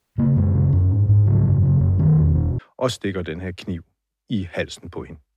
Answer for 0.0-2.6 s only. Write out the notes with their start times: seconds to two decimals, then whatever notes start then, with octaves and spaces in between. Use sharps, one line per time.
0.18 C#3 A#3
0.36 F#2 G#3
0.54 C#3
0.73 F#2
0.91 G#2
1.09 G#2
1.26 C#3 F#3
1.45 F#2
1.62 C#3
1.80 F#2
1.98 B2 D#3
2.17 E2
2.35 B2